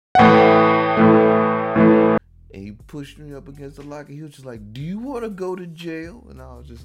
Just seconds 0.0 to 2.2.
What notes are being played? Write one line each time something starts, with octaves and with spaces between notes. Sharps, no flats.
F#5
A2 E3 A3 G5
A2 E3 A3
A2 E3 A3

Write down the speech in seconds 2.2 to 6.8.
and he pushed me up against the locker. He was just like, "Do you want to go to jail?" And I was just